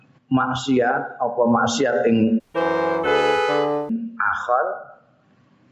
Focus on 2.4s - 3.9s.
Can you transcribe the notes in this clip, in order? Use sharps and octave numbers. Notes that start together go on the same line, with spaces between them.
F#2 E3 A#4 C5
D2 G#4 A4 B4
D3